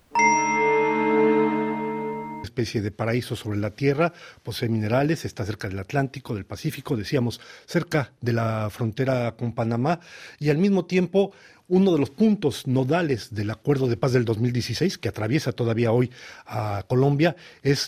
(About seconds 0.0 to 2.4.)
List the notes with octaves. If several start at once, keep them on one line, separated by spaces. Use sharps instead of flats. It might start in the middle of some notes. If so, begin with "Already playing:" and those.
D3 A3 D#4 A#5 C7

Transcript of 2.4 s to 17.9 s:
especie de paraíso sobre la tierra, posee minerales, está cerca del Atlántico, del Pacífico, decíamos, cerca de la frontera con Panamá, y al mismo tiempo uno de los puntos nodales del acuerdo de paz del 2016, que atraviesa todavía hoy a Colombia, es